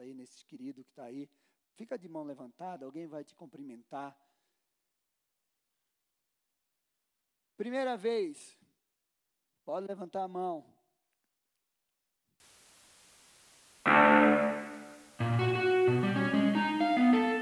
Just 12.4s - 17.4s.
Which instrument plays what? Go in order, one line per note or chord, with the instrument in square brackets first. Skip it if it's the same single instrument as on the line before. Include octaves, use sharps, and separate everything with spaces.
[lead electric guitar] D2
[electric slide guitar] A#2
F#4
F#4
B2
G3
C#4
G#3
D#4
F5
B3
A4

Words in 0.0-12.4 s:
aí nesse querido que está aí. Fica de mão levantada, alguém vai te cumprimentar. Primeira vez, pode levantar a mão.